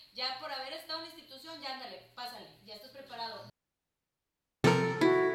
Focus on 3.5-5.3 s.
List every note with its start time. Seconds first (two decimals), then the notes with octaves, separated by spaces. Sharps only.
4.64 C3 F3 A4 A#4
5.01 E4 F#4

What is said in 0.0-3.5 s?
ya por haber estado en la institución, ya ándale, pásale, ya estás preparado.